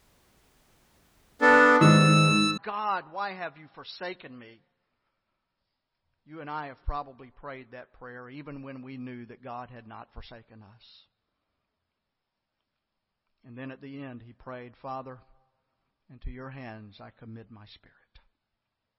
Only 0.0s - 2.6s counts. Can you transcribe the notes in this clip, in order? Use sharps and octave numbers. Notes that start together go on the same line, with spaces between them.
B3 D4 A4
G#2 D#3 E6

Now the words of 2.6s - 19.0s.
God, why have you forsaken me? You and I have probably prayed that prayer even when we knew that God had not forsaken us. And then at the end, he prayed, Father, into your hands I commit my spirit.